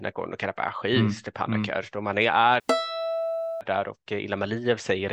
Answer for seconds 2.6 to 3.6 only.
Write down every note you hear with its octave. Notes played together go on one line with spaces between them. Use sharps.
E5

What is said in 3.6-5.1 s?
där och Ilham Aliyev säger